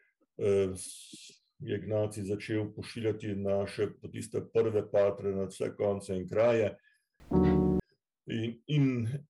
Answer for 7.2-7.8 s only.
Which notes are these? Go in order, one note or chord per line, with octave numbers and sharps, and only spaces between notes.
D#2 D3 F#3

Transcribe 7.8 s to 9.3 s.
In, in